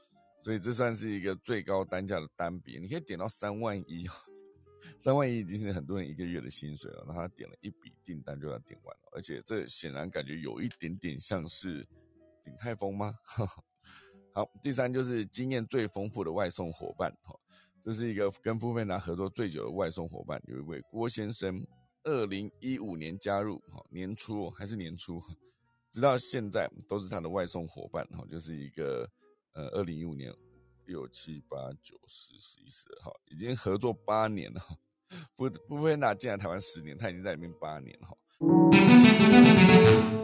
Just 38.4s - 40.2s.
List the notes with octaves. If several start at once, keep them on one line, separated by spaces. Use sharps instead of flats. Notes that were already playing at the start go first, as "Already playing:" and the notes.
Already playing: D3 E3
F#3
G3
B3
A3
G3 A3
B3
A3
F#3
F#3 A3
A2
A3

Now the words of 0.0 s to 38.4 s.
所以这算是一个最高单价的单笔，你可以点到三万一，三万一已经是很多人一个月的薪水了。那他点了一笔订单就要点完了，而且这显然感觉有一点点像是鼎泰丰吗？好，第三就是经验最丰富的外送伙伴，哈，这是一个跟福佩达合作最久的外送伙伴，有一位郭先生。二零一五年加入，哈年初还是年初，直到现在都是他的外送伙伴，哈，就是一个呃，二零一五年六七八九十十一十二号，已经合作八年了。不不菲娜进来台湾十年，他已经在里面八年了，哈，